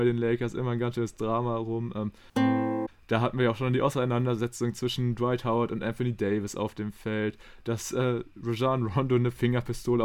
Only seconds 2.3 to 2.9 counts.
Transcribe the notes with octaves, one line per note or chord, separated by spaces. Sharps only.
A2 C4